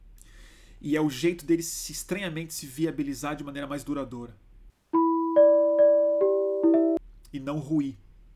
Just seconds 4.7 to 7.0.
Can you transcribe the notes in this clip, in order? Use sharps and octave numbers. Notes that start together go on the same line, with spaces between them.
E4 B5
D5
D5
G4
E4
E5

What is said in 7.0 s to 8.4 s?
e não ruir